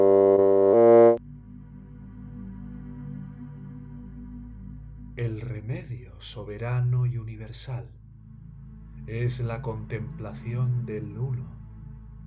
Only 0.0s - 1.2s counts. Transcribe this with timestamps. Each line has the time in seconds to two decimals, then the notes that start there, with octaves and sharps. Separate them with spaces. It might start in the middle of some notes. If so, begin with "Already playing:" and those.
Already playing: G2
0.38 G2
0.74 A#2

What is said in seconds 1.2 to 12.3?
El remedio soberano y universal. Es la contemplación del uno,